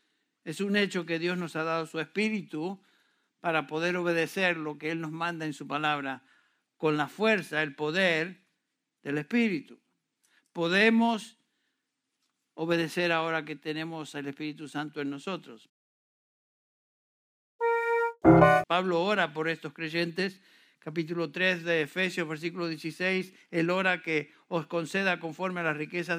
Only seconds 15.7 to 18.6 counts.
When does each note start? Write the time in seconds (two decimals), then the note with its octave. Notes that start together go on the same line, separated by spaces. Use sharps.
17.61 A#4
18.25 C2 F2 C#3 E3 F5
18.41 F#4 D5 D#5 F#5 C6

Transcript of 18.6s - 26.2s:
Pablo ora por estos creyentes, capítulo 3 de Efesios, versículo 16, Él ora que os conceda conforme a las riquezas